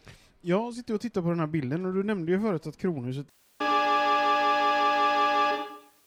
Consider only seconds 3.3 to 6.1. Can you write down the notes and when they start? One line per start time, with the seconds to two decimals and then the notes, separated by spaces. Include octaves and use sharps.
3.60 D4 G#4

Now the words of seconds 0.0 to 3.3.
Jag sitter och tittar på den här bilden och du nämnde ju förut att kronhuset